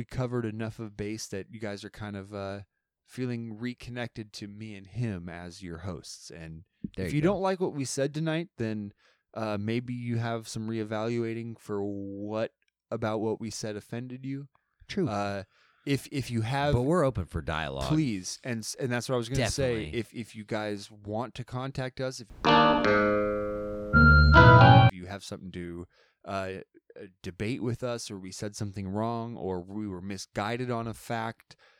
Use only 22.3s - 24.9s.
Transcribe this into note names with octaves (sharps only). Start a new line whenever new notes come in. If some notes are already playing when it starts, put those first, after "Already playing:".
D#2 A#3 D4
G#2
D2 A#3 F6
A1 F#2 B2 D#4 E4 B4
A#1 C#4 G5